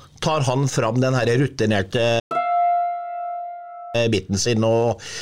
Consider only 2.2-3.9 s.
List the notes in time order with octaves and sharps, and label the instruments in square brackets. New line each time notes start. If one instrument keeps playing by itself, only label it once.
[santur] E5 F5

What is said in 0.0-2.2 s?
tar han fram den her rutinerte